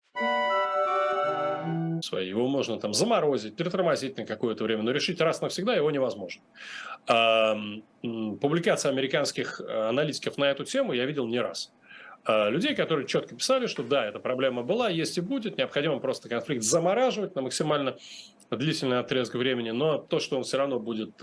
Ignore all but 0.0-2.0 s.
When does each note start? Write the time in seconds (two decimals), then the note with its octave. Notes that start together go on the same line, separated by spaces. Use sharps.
0.16 A#3 D5 F#5 B5
0.50 G4 F#5 E6
0.86 F#4 D6
1.24 C3 D#3
1.62 E3